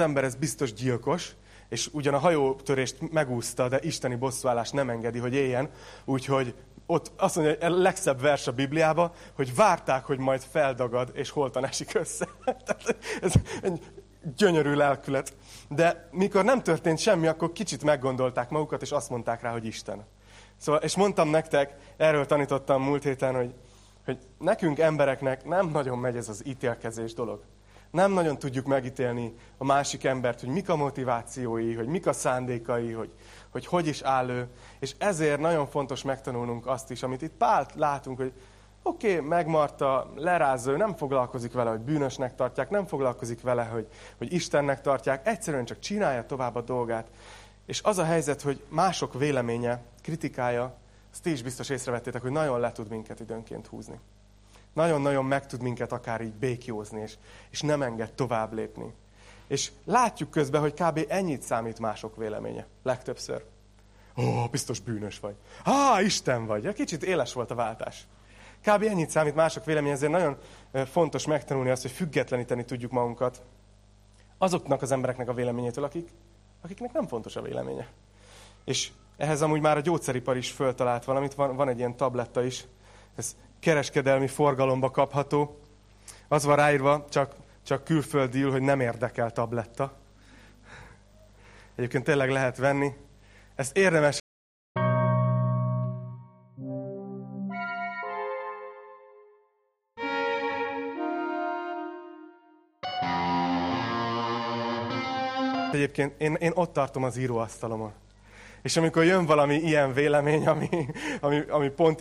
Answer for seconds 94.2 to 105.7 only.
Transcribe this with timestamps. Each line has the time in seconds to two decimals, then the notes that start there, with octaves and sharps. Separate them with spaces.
94.76 B2 F#3 D#5 A#5 C#6 G6
96.57 C3 G3
97.49 F5 B5 F6 A#6 C#7
98.02 G#4 C5 A5 C6
99.99 C#4 A#4
100.95 D#4 F4
102.84 F#5
103.02 F2
103.71 A#2
104.90 C4
105.55 F5